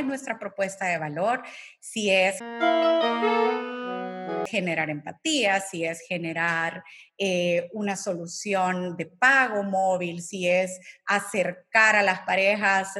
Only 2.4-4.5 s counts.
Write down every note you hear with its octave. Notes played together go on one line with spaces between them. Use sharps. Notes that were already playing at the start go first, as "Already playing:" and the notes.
Already playing: A#3
E4 F5
E5
A#3 D#5
A4
B3
F#3
E3 G#4